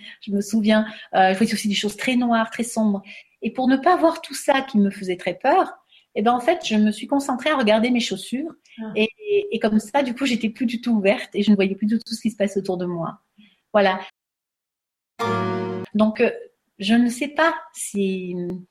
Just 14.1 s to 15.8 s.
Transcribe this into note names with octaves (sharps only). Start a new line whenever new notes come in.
A2 F#3 A#3 F4 A#4 D6